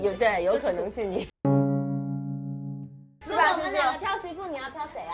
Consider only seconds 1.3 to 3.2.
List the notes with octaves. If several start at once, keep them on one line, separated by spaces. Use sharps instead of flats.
C#3 G3 C#4